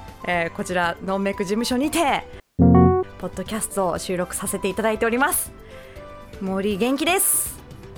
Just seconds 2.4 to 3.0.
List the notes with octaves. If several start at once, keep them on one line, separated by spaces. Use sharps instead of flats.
F2 C3 F3 A#3
F#4